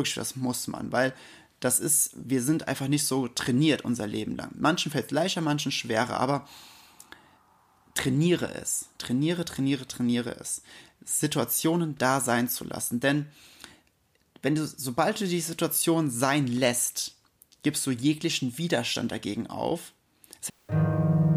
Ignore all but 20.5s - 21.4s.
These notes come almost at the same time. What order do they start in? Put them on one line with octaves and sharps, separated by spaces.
G#2 D#3 E2 F3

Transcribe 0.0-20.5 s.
wirklich, das muss man, weil das ist, wir sind einfach nicht so trainiert unser Leben lang. Manchen fällt es leichter, manchen schwerer, aber trainiere es. Trainiere, trainiere, trainiere es. Situationen da sein zu lassen. Denn wenn du, sobald du die Situation sein lässt, gibst du jeglichen Widerstand dagegen auf. Das